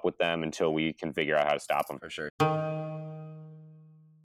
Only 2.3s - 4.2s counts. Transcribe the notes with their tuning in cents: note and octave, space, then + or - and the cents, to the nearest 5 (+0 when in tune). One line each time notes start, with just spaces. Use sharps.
D#3 +5